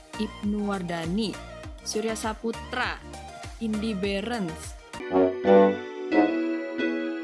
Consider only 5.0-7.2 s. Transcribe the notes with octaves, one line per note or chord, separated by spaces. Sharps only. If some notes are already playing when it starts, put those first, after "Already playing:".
Already playing: B3 D4 F#4
F#2
G2 B3 D4 F#4 A4
G#2 B3 E4 G#4 C#5
B3 E4 G#4 C#5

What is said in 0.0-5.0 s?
Ibnu Wardani, Surya Saputra, Indi Berens,